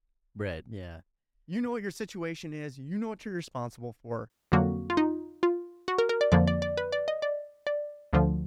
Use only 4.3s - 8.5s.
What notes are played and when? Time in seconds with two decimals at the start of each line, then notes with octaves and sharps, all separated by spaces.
4.52 F2 D3 F#3 A#3 F#4
4.90 F4
4.97 D#4
5.43 F4
5.88 F#4
5.98 A#4
6.09 A#4
6.21 D5
6.32 F2 D3 F3 A#3 D5
6.47 D5
6.62 D5
6.77 B4
6.92 D5
7.08 D#5
7.22 D5
7.67 D5
8.13 D2 D3 F3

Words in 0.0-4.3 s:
Right. Yeah. You know what your situation is. You know what you're responsible for.